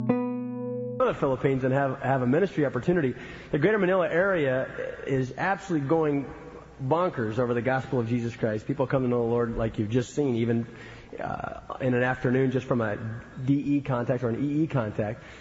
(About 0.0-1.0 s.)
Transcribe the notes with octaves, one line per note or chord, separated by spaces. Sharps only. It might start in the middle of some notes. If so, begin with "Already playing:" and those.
Already playing: B2 A3
B3 B4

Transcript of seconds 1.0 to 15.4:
to the Philippines and have, have a ministry opportunity. The greater Manila area is absolutely going bonkers over the gospel of Jesus Christ. People come to know the Lord like you've just seen, even uh, in an afternoon just from a DE contact or an EE contact.